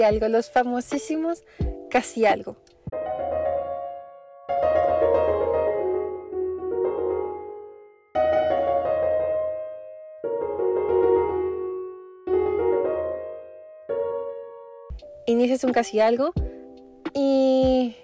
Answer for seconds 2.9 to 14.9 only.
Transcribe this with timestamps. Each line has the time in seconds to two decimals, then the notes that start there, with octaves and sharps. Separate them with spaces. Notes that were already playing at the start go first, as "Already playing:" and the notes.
2.92 C5 D#5
3.06 D#5 F#5
3.19 C#5 F5
3.31 C5 D#5
3.45 C#5 F5
4.49 C#5 F5
4.62 C5 D#5
4.75 C#5 F5
4.88 C5 D#5
5.02 A#4 C#5
5.14 C5 D#5
5.27 G#4 C5
5.40 A#4 C#5
5.54 C5 D#5
5.67 G#4
5.80 F#4
5.93 G#4
6.32 F#4
6.58 F#4
6.71 F#4 A#4
6.84 G#4 C5
6.97 F#4 A#4
7.10 G#4
8.15 D#5 F#5
8.32 D#5 F#5
8.50 C#5 F5
8.67 C#5 F5
8.85 C5 D#5
9.02 C5 D#5
9.20 C5 D#5
10.24 A#4 C#5
10.41 G#4 C5
10.59 F#4 A#4
10.76 G#4 C5
10.89 F#4 A#4
11.02 F#4 A#4
11.16 G#4
11.29 F#4
12.27 F#4
12.33 G#4
12.46 G#4
12.59 F#4 A#4
12.72 A#4 C#5
12.84 C5 D#5
13.89 A#4 C#5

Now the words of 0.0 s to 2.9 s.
algo, los famosísimos casi algo.